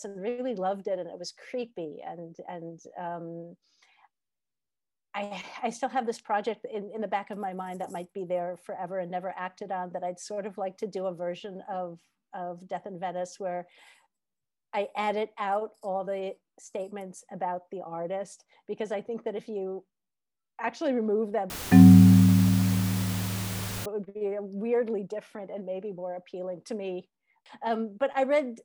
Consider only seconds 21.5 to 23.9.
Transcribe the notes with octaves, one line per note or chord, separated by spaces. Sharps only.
G#2 F#3 C4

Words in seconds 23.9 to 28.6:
it would be weirdly different and maybe more appealing to me. Um, but I read